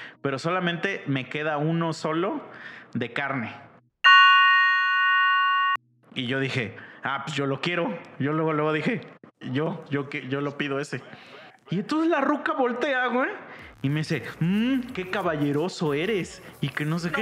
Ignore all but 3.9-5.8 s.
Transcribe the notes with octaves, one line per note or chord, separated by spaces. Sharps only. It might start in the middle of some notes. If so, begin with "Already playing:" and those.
C#6 F#6 A#6 F7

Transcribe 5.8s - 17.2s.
Y yo dije, ah, pues yo lo quiero. Yo luego, luego dije, yo, yo, que- yo lo pido ese. Y entonces la ruca voltea, güey. Y me dice, mmm, qué caballeroso eres. Y que no sé qué.